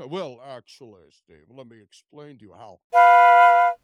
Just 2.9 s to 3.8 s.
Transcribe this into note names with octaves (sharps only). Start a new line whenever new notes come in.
B4 F5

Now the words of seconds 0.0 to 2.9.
goes, well, actually, Steve, let me explain to you how